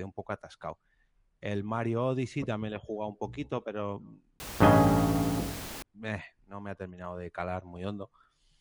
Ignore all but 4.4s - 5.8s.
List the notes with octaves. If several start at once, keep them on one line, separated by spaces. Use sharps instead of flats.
A1 G2 C#3 D#5 G#5